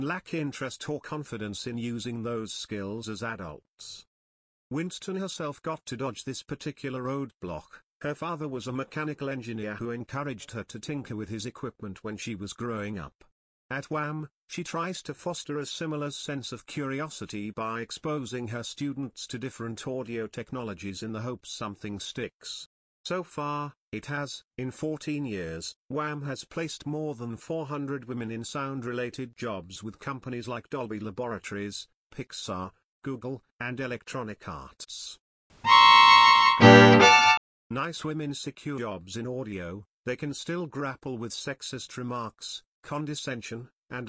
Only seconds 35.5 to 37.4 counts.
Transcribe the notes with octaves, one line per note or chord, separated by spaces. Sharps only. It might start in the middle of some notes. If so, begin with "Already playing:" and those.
A#5 C6 C#6 E6
G2 A#2 D4 G4
F#5 A5 D6 F6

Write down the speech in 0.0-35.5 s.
lack interest or confidence in using those skills as adults. Winston herself got to dodge this particular roadblock. Her father was a mechanical engineer who encouraged her to tinker with his equipment when she was growing up. At WAM, she tries to foster a similar sense of curiosity by exposing her students to different audio technologies in the hope something sticks. So far, it has, in 14 years, WAM has placed more than 400 women in sound-related jobs with companies like Dolby Laboratories, Pixar, Google, and Electronic Arts.